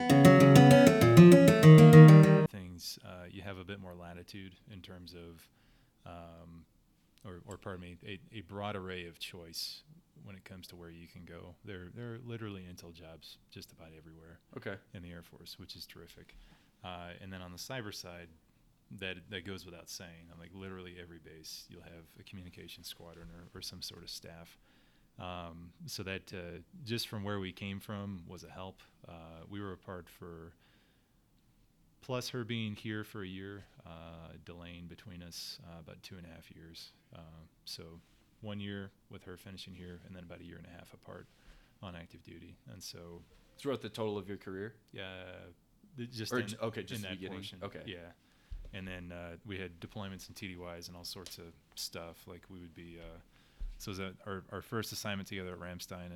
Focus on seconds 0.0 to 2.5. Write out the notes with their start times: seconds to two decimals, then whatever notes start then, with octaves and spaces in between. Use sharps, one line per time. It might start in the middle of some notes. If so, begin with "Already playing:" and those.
Already playing: B3
0.10 C#3
0.25 F#3
0.40 C#3
0.55 B3
0.71 C#4
0.87 A3
1.01 A#2
1.17 F3
1.32 C#4
1.48 A3
1.63 D#3
1.78 A#3
1.93 D#3
2.08 G3
2.23 D#3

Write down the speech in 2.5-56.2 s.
things, uh, you have a bit more latitude in terms of, um, or, or pardon me, a, a broad array of choice when it comes to where you can go. There, there are literally intel jobs just about everywhere Okay. in the Air Force, which is terrific. Uh, and then on the cyber side, that that goes without saying. On like literally every base, you'll have a communication squadron or, or some sort of staff. Um, so that uh, just from where we came from was a help. Uh, we were apart for plus her being here for a year, uh, delaying between us uh, about two and a half years. Uh, so one year with her finishing here, and then about a year and a half apart on active duty. And so Throughout the total of your career? yeah, just Or in, okay, just in that beginning. portion. Okay. Yeah, and then uh, we had deployments and TDYs and all sorts of stuff. Like we would be. Uh, so it was our our first assignment together at Ramstein,